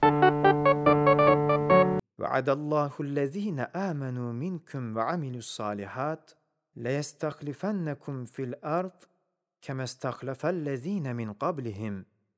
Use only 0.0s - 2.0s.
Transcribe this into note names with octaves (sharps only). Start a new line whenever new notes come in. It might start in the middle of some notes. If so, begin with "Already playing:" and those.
D3 A4
F#4
D3 G4
C#5
D3 D5
C#5
D5
D3 C#5
D5
F#3 C#5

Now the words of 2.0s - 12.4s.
وَعَدَ اللّٰهُ الَّذ۪ينَ آمَنُوا مِنْكُمْ وَعَمِلُوا الصَّالِحَاتِ لَيَسْتَخْلِفَنَّكُمْ فِي الْأَرْضِ كَمَا اسْتَخْلَفَ الَّذ۪ينَ مِنْ قَبْلِهِمْ